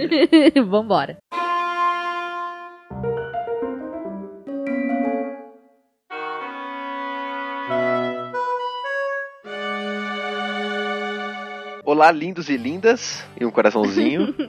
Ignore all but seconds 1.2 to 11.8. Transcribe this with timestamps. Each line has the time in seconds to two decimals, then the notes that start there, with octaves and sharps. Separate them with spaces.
1.32 F4 C6
2.90 C2
3.03 A#4
3.17 F#6
3.33 F5
3.47 A#4
3.62 C4
3.80 D#4
3.93 E4
4.05 G3
4.47 C#4 C#5
4.67 A#3 B3 C#4 B6 D7
4.89 C4 C#5 F5
5.03 A4 G#5
6.10 D#3 F#4
6.40 B3 C#4
7.69 B2 E5
8.34 B4
8.59 B5
8.84 C#5
9.44 G#3 D5 F#5